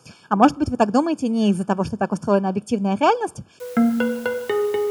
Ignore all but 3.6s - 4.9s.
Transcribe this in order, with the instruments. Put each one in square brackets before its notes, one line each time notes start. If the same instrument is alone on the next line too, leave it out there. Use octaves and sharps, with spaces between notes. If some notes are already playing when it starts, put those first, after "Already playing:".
Already playing: [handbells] B4
A#3
B4
B4
G#4
G#4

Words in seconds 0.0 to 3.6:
А может быть, вы так думаете не из-за того, что так устроена объективная реальность,